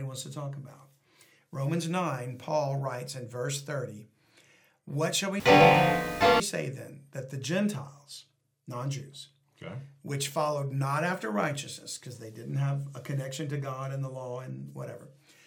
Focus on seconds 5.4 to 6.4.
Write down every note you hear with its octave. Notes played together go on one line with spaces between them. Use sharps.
D3 F#3 G3 B3 B4
F3
D#4
A#3 B3 C#4 F4 A4